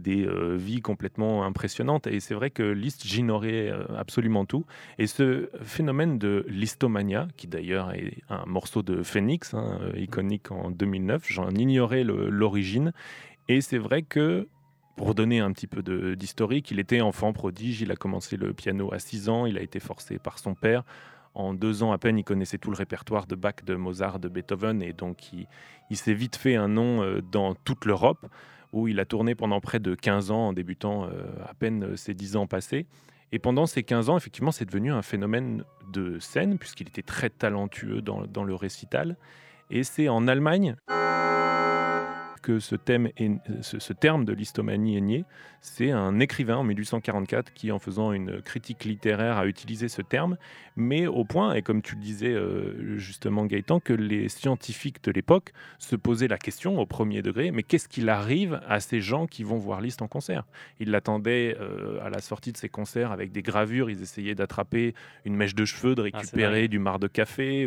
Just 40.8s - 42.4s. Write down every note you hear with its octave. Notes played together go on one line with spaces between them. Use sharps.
E2 C4 G#4 F#6